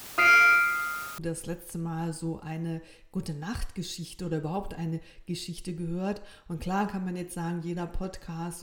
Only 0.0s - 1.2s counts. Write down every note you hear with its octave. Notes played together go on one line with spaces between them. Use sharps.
D#6 F6 B6 C7 D7 E7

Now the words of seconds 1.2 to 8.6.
das letzte Mal so eine gute Nachtgeschichte oder überhaupt eine Geschichte gehört? Und klar kann man jetzt sagen, jeder Podcast